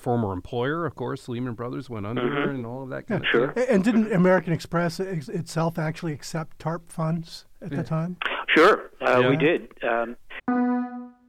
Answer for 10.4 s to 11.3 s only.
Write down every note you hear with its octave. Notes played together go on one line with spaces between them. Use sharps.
B3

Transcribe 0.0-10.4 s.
former employer, of course, Lehman Brothers went under mm-hmm. and all of that kind yeah, of sure. And didn't American Express ex- itself actually accept TARP funds at yeah. the time? Sure, uh, yeah. we did. Um,